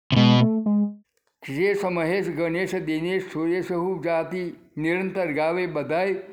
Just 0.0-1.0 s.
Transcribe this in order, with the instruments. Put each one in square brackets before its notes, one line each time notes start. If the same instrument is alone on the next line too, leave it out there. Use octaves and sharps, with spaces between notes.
[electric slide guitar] C3
[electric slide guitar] B2 [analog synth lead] G#3
[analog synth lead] A3
G#3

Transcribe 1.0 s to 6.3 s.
શેષ મહેશ ગણેશ દિનેશ સુરેશ હું જાતિ નિરંતર ગાવે બધાય,